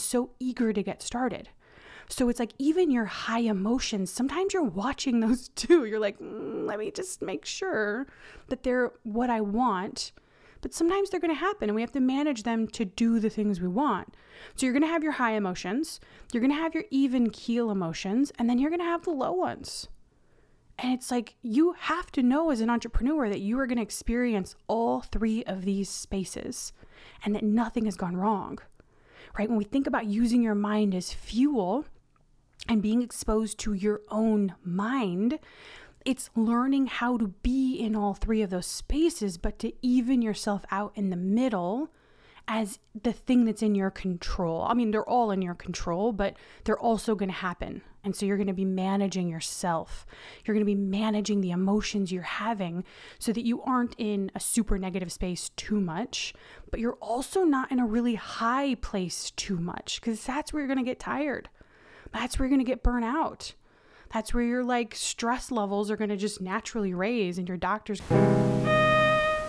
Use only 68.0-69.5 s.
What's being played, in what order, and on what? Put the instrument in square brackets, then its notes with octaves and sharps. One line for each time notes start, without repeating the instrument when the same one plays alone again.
[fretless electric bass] C3 [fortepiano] E3 G3 G#3
[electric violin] D#5